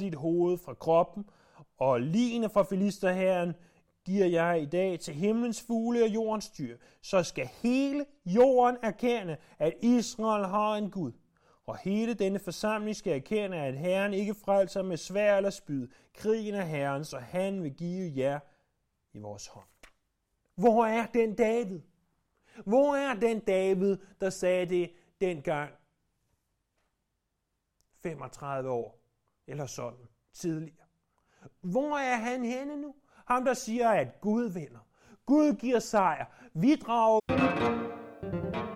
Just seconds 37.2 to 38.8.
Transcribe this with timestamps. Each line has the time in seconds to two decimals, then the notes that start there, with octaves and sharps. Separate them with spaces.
37.29 A2 C4
37.38 F2
37.45 G2
37.56 A2
37.60 A#2 A#3
38.23 G3
38.33 F3
38.43 G3
38.53 A#2 A3